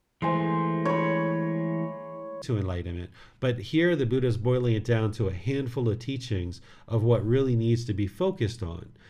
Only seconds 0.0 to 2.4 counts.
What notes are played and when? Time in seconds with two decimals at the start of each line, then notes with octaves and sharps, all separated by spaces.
0.22 E3 G#3 A3 C5 G#5
0.85 C#5 B5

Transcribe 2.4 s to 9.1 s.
to enlightenment. But here the Buddha is boiling it down to a handful of teachings of what really needs to be focused on.